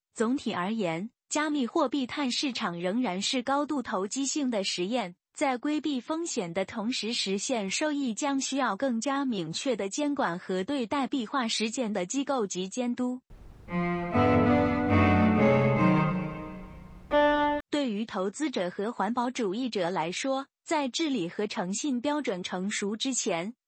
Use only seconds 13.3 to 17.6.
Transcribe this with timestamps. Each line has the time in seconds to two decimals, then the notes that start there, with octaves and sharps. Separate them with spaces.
13.71 F3
14.13 F2 G#2 D3 B3 E5
14.43 B3 D4
14.87 F#2 A3 D4 D#4 F#4
15.34 C3 G#3 G#4 A4 C#5
15.76 D#3 F#3 C5
17.11 D4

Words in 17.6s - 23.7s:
对于投资者和环保主义者来说，在治理和诚信标准成熟之前。